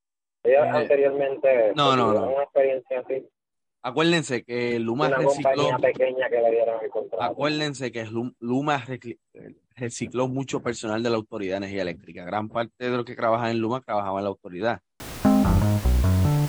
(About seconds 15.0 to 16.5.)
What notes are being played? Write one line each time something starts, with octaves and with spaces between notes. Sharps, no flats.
G#3 C4
F#1 E2 G2
G#2
B1
F#2
D3